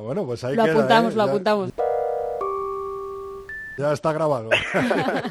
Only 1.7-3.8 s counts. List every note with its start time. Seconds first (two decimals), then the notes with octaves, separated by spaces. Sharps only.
1.78 A#4 B4 D5 D#5 F5 F#5
2.41 G4 C#6 D6
3.49 A6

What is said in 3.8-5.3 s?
Ya está grabado.